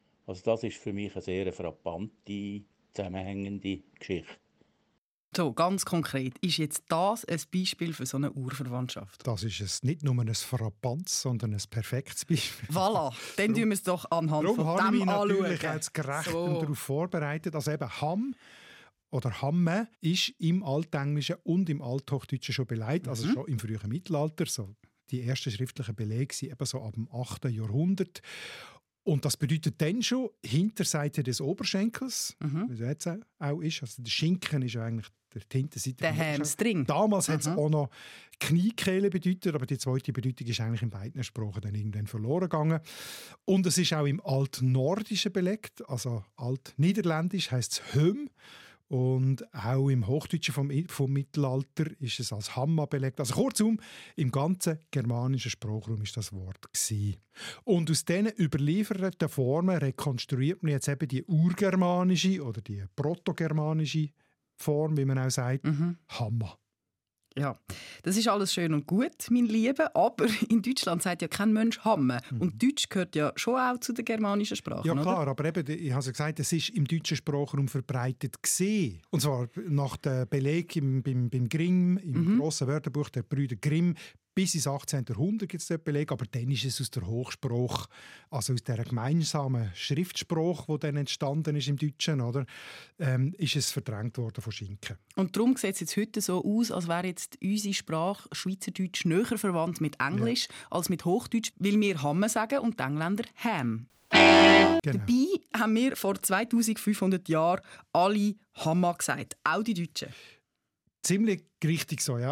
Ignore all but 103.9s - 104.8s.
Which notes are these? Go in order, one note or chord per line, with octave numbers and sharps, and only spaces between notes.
F#2 G3 E4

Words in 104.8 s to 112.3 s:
Genau. Dabei haben wir vor 2500 Jahren alle Hamma gesagt, auch die Deutschen. Ziemlich richtig so, ja.